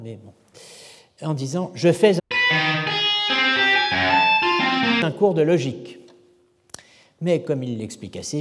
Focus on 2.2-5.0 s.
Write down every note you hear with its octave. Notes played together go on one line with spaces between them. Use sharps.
B4
D#3
G#4
C4
G4
G#5
F#2
A5
F4
C4
A#3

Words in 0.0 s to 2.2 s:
mais bon en disant Je fais